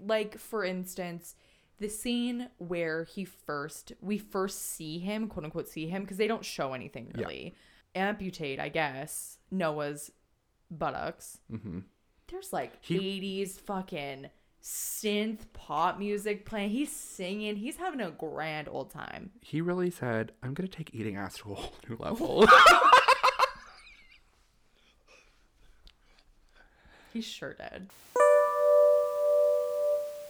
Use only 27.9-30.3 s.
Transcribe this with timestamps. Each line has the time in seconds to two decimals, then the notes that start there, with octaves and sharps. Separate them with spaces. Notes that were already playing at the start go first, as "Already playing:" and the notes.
28.16 B4 D5